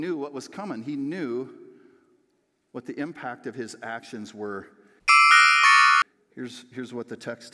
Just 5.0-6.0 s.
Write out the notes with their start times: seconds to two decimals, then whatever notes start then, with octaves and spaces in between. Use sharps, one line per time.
5.08 D6 E6 C7 D7 D#7
5.31 D#6 F6 F#6 A#6 D7
5.63 C#6 A6 C#7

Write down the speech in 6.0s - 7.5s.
Here's, here's what the text